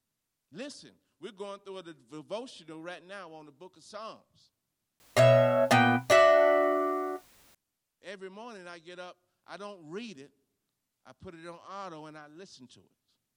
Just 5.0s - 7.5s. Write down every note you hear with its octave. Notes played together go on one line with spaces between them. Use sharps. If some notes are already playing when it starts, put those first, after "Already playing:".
B2 C#5 E5
A#2 B3 G5
D4 F#4 E5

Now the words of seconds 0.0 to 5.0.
Listen. We're going through a devotional right now on the book of Psalms.